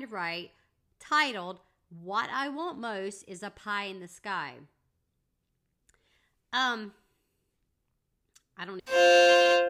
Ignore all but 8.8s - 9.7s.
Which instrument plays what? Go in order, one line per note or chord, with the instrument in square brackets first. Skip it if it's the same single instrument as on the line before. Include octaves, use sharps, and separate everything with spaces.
[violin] F4 C5